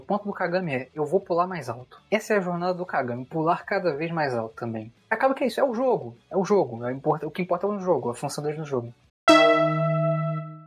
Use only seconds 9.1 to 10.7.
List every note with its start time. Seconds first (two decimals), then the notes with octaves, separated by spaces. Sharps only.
9.28 D#3 E5